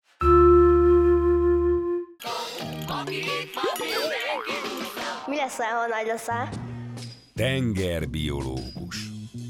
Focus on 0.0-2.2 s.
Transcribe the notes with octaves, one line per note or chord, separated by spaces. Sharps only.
D2 F4 E6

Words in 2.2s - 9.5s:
Mi leszel, ha nagy leszel? Tengerbiológus.